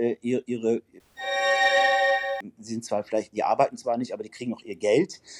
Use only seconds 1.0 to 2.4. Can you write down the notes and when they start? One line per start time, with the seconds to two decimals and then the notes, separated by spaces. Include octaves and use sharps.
1.21 C#5 G5 A#6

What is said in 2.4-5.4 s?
sind zwar vielleicht, die arbeiten zwar nicht, aber die kriegen noch ihr Geld